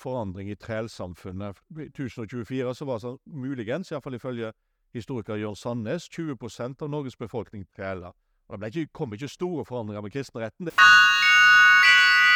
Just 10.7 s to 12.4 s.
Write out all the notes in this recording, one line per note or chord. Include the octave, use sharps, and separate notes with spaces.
C#6 D#6 F#6 G#6 A#6 F7
C#7 F7
F#6 B6 C#7 D7 E7 F#7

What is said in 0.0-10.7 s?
forandring i trælsamfunnet. I 1024 så var det muligens, iallfall ifølge historiker Jørn Sandnes, 20% av Norges befolkning træler. Og Det ikke, kom ikke store forandringer med kristenretten, det